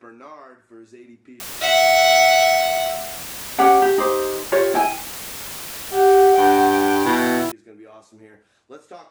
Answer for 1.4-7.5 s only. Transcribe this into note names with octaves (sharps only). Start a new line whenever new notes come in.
E5 F#5
C#4 G4 F#5 G5
G4
D#4 G4 C5
F4 G4 C#5
E4 G5 G#5
G4 F#5
G2 G5
B2 E4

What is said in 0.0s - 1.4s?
Bernard for his ADP